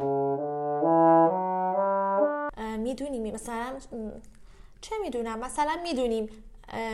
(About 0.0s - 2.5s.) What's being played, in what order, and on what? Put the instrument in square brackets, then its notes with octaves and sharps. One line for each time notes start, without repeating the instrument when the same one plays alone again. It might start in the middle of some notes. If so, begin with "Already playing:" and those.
Already playing: [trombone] C#3
D3
E3
F#3
G3
D4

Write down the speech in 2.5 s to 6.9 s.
می‌دونیم. مثلا چه می‌دونم؟ مثلا می‌دونیم